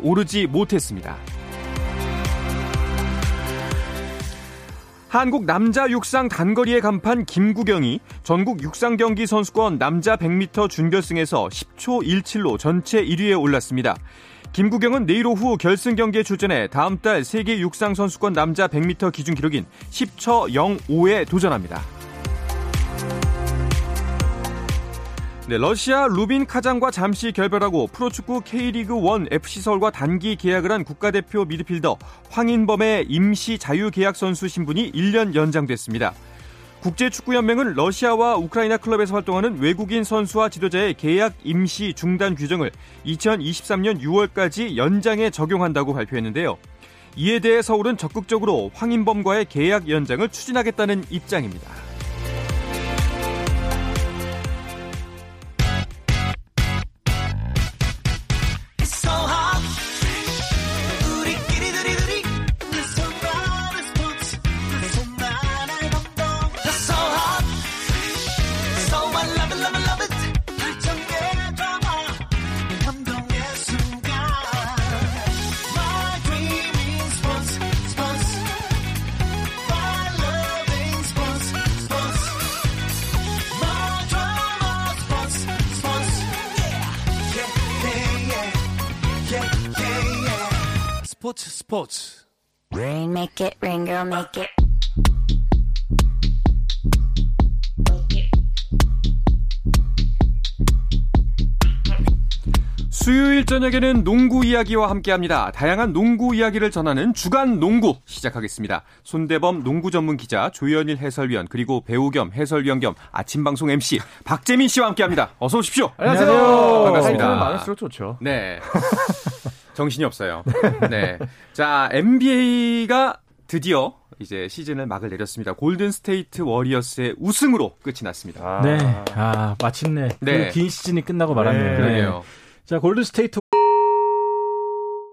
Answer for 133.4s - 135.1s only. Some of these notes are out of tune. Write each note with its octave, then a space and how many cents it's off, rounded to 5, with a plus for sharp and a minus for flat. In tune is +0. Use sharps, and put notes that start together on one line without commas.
G#4 +0 A#5 +0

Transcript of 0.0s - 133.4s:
오르지 못했습니다. 한국 남자 육상 단거리의 간판 김구경이 전국 육상 경기 선수권 남자 100m 준결승에서 10초 17로 전체 1위에 올랐습니다. 김구경은 내일 오후 결승 경기에 출전해 다음 달 세계 육상 선수권 남자 100m 기준 기록인 10초 05에 도전합니다. 네, 러시아 루빈 카장과 잠시 결별하고 프로축구 K리그 1 FC 서울과 단기 계약을 한 국가대표 미드필더 황인범의 임시 자유계약 선수 신분이 1년 연장됐습니다. 국제축구연맹은 러시아와 우크라이나 클럽에서 활동하는 외국인 선수와 지도자의 계약 임시 중단 규정을 2023년 6월까지 연장해 적용한다고 발표했는데요. 이에 대해 서울은 적극적으로 황인범과의 계약 연장을 추진하겠다는 입장입니다. 스포츠 스포츠 Rain make it rain girl make it 수요일 저녁에는 농구 이야기와 함께합니다. 다양한 농구 이야기를 전하는 주간 농구 시작하겠습니다. 손대범 농구 전문 기자 조현일 해설위원 그리고 배우 겸 해설위원 겸 아침 방송 MC 박재민 씨와 함께합니다. 어서 오십시오. 안녕하세요. 반갑습니다. 많을수록 좋죠. 네. 정신이 없어요. 네. 자, NBA가 드디어 이제 시즌을 막을 내렸습니다. 골든 스테이트 워리어스의 우승으로 끝이 났습니다. 아. 네. 아, 마침내 네. 그긴 시즌이 끝나고 말았네요. 네. 그러게요. 자, 골든 스테이트